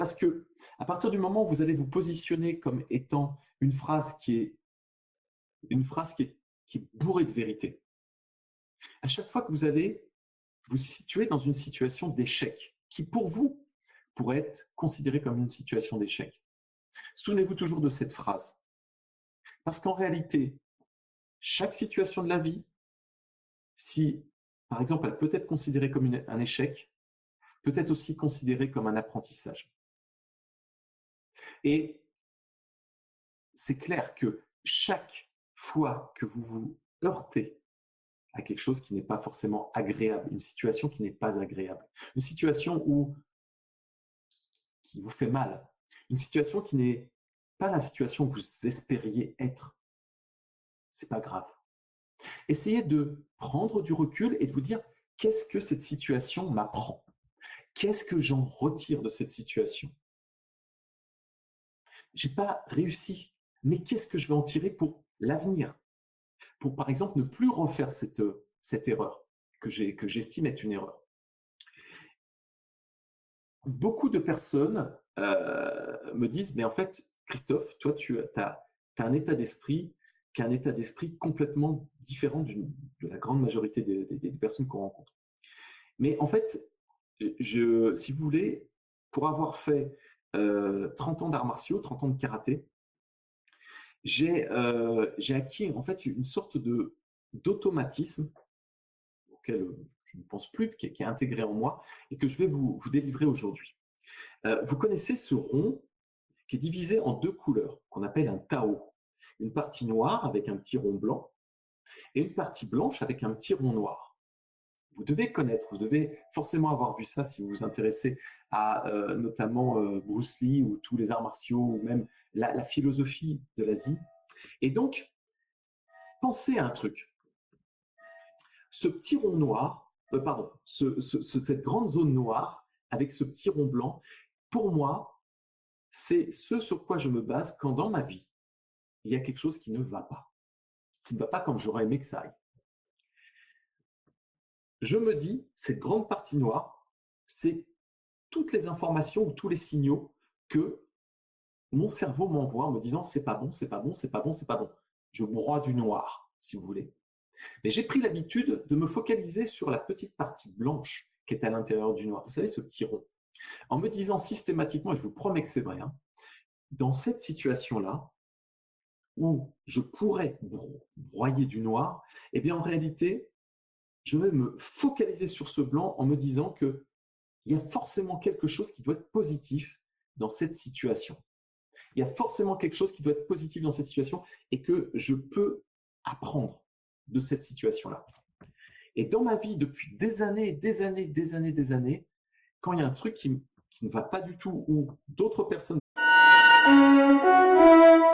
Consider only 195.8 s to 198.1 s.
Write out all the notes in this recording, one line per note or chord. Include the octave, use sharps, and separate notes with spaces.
A#5 F#6
C#4
F#4
E4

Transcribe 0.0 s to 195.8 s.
Parce que à partir du moment où vous allez vous positionner comme étant une phrase qui est une phrase qui est, qui est bourrée de vérité, à chaque fois que vous allez vous situer dans une situation d'échec, qui pour vous pourrait être considérée comme une situation d'échec. Souvenez-vous toujours de cette phrase. Parce qu'en réalité, chaque situation de la vie, si, par exemple, elle peut être considérée comme un échec, peut être aussi considérée comme un apprentissage. Et c'est clair que chaque fois que vous vous heurtez à quelque chose qui n'est pas forcément agréable, une situation qui n'est pas agréable, une situation qui vous fait mal, une situation qui n'est pas la situation que vous espériez être. C'est pas grave. Essayez de prendre du recul et de vous dire qu'est-ce que cette situation m'apprend? Qu'est-ce que j'en retire de cette situation? J'ai pas réussi, mais qu'est-ce que je vais en tirer pour l'avenir? Pour, par exemple, ne plus refaire cette, erreur que j'estime être une erreur. Beaucoup de personnes euh, me disent, mais en fait, Christophe, toi, tu as, un état d'esprit qui est un état d'esprit complètement différent de la grande majorité des, personnes qu'on rencontre. Mais en fait, je, si vous voulez, pour avoir fait euh, 30 ans d'arts martiaux, 30 ans de karaté, j'ai euh, j'ai acquis en fait une sorte de d'automatisme auquel je ne pense plus, qui est, qui est, intégré en moi et que je vais vous, vous délivrer aujourd'hui. Euh, vous connaissez ce rond qui est divisé en deux couleurs qu'on appelle un Tao. Une partie noire avec un petit rond blanc et une partie blanche avec un petit rond noir. Vous devez connaître, vous devez forcément avoir vu ça si vous vous intéressez à euh, notamment euh, Bruce Lee ou tous les arts martiaux ou même la, philosophie de l'Asie. Et donc, pensez à un truc. Ce petit rond noir, euh, pardon, ce, ce, cette grande zone noire avec ce petit rond blanc, pour moi, c'est ce sur quoi je me base quand dans ma vie, il y a quelque chose qui ne va pas, qui ne va pas comme j'aurais aimé que ça aille. Je me dis, cette grande partie noire, c'est toutes les informations ou tous les signaux que mon cerveau m'envoie en me disant c'est pas bon, c'est pas bon, c'est pas bon, c'est pas bon. Je broie du noir, si vous voulez. Mais j'ai pris l'habitude de me focaliser sur la petite partie blanche qui est à l'intérieur du noir. Vous savez, ce petit rond. En me disant systématiquement, et je vous promets que c'est vrai, hein, dans cette situation-là, où je pourrais broyer du noir, eh bien, en réalité, je vais me focaliser sur ce blanc en me disant que il y a forcément quelque chose qui doit être positif dans cette situation. Il y a forcément quelque chose qui doit être positif dans cette situation et que je peux apprendre de cette situation-là. Et dans ma vie, depuis des années, des années, des années, des années, quand il y a un truc qui, ne va pas du tout, ou d'autres personnes